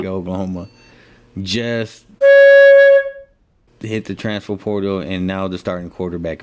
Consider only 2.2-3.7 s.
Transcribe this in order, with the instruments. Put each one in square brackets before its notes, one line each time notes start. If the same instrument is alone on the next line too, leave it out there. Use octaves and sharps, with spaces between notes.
[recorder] C#5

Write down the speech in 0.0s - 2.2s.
at Oklahoma, just